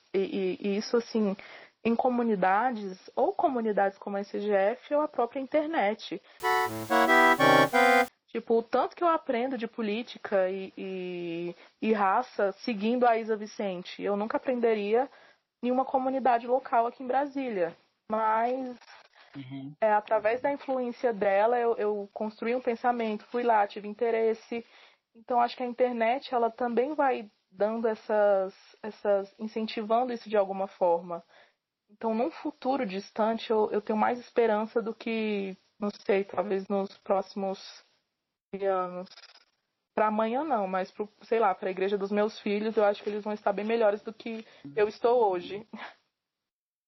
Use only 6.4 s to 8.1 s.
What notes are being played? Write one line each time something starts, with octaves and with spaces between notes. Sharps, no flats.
F#4 A4 B5
A2
A#3 E4 C#5 F#5
B3 E4 G4 E5
C3 D#3 C#4 D5 G5 C#6
B3 C4 B4 F5 G5